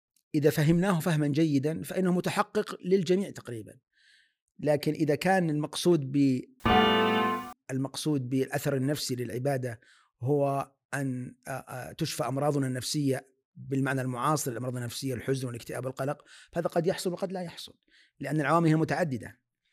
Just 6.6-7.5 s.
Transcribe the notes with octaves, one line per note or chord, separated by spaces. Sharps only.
A2 G3 A3 B3 F4 F#5 D6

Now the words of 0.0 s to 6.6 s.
إذا فهمناه فهما جيدا فإنه متحقق للجميع تقريبا. لكن إذا كان المقصود ب